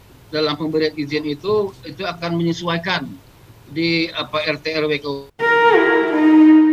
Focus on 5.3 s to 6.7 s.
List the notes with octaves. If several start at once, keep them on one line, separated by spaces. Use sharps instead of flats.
A#4
E4
D#4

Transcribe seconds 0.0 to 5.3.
dalam pemberian izin itu itu akan menyesuaikan di apa RT RW